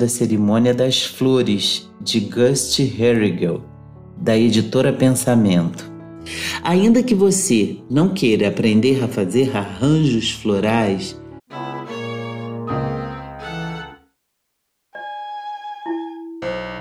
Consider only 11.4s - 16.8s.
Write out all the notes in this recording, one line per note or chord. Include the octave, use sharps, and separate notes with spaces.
C#2 B3 E4
A#2 G#3 A#3 C#5
C#2 C4 D#6
E3 A4 F#5
D5 G#5
E4
B1 C5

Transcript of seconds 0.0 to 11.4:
da Cerimônia das Flores, de Gust Herrigel, da editora Pensamento. Ainda que você não queira aprender a fazer arranjos florais,